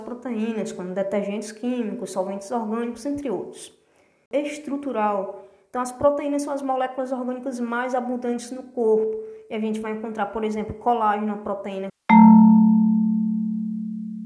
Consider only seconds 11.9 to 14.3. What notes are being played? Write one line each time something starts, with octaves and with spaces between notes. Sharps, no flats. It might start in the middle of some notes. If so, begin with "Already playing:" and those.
F#3 A3 A#5